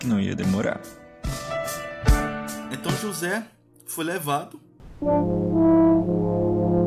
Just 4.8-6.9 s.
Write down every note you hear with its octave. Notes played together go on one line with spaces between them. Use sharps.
G#2 F3 D4
E4
G#2 F3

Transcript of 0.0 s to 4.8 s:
que não ia demorar. Então José foi levado,